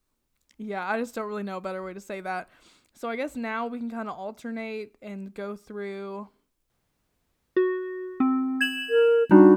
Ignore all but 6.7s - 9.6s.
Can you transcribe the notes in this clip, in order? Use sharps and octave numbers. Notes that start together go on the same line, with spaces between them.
F#4
C4
G#6 E7 F#7
A#4
G3 D4 D#4 F#4